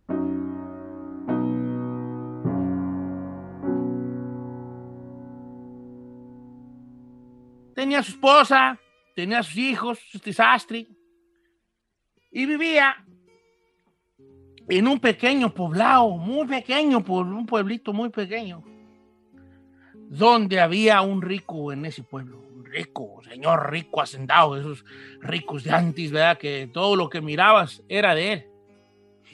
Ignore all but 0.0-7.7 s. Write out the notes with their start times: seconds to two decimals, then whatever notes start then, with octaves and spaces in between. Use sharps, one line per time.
0.09 F#2 F#3 D#4
1.28 B2 F#3 D#4
2.45 F#1 F#2 C#3
3.63 B2 F#3 C#4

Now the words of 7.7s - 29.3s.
Tenía su esposa, tenía sus hijos, este sastre, y vivía en un pequeño poblado, muy pequeño, un pueblito muy pequeño donde había un rico en ese pueblo, un rico, señor rico, hacendado, esos ricos de antes, ¿verdad? Que todo lo que mirabas era de él.